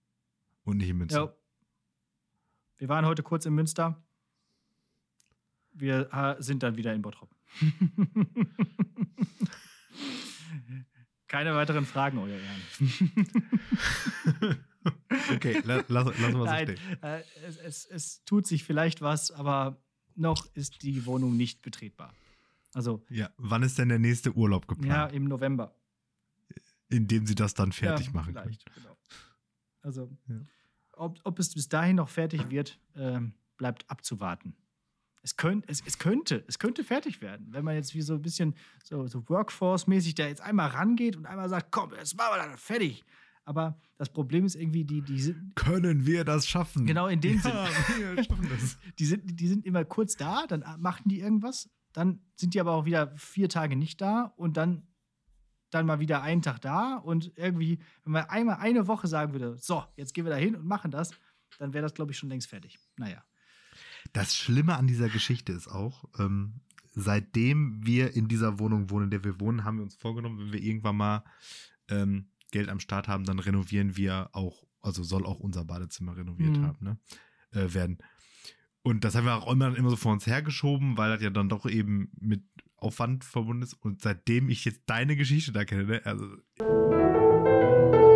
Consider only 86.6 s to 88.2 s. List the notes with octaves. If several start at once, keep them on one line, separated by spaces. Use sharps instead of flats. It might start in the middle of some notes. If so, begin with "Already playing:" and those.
Already playing: A3
E2
E2
E4
E3 F#4
A2 A4
E3 A4
A2 C5
B2 B4
E2
B2 A4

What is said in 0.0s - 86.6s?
Und nicht in Münster. Ja. Wir waren heute kurz in Münster wir sind dann wieder in Bottrop. Keine weiteren Fragen, euer Ehren. Okay, la, lass, lassen wir Nein, stehen. äh, es, es, es tut sich vielleicht was, aber noch ist die Wohnung nicht betretbar. Also, Ja, wann ist denn der nächste Urlaub ja, geplant, im November. in dem sie das dann fertig ja, machen können? vielleicht, genau. Also, Ja. ob, ob es bis dahin noch fertig wird, ähm, bleibt abzuwarten. Es, könnt, es, es, könnte, es könnte fertig werden, wenn man jetzt wie so ein bisschen so, so Workforce-mäßig da jetzt einmal rangeht und einmal sagt, komm, jetzt machen wir das fertig. Aber das Problem ist irgendwie, die, die, sind, Können wir das schaffen? Genau in dem ja, wir schaffen das. die, sind, die sind immer kurz da, dann machen die irgendwas, dann sind die aber auch wieder vier Tage nicht da und dann, dann mal wieder einen Tag da und irgendwie, wenn man einmal eine Woche sagen würde, so, jetzt gehen wir da hin und machen das, dann wäre das, glaube ich, schon längst fertig. Naja. Das Schlimme an dieser Geschichte ist auch, ähm, seitdem wir in dieser Wohnung wohnen, in der wir wohnen, haben wir uns vorgenommen, wenn wir irgendwann mal ähm, Geld am Start haben, dann renovieren wir auch, also soll auch unser Badezimmer renoviert Mhm. haben, ne? Äh, werden. Und das haben wir auch immer, immer so vor uns hergeschoben, weil das ja dann doch eben mit Aufwand verbunden ist. Und seitdem ich jetzt deine Geschichte da kenne, ne, also